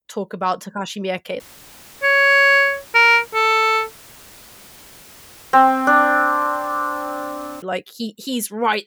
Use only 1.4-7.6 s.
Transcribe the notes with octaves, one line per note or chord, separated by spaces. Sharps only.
C#5
A#4
A4
C4
D4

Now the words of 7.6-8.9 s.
Like he he's right